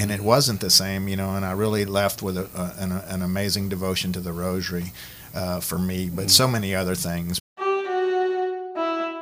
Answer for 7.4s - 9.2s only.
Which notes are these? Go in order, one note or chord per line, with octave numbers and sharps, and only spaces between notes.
G4
F#4
E4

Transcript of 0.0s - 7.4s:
and it wasn't the same, you know. And I really left with a, a, an, an, amazing devotion to the Rosary. Uh, for me, but so many other things.